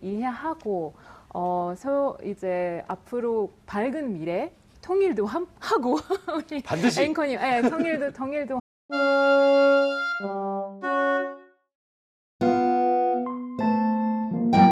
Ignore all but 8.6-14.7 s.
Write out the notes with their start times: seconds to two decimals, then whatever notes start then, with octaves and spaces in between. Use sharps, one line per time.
8.92 C#4 F5 F6
10.21 G3
10.83 C#4 F#4
12.41 B3 F4 F5
13.26 C6
13.59 A3 C5 A5
14.31 F3 G3 A#3
14.53 F#2 A#3 E4 G5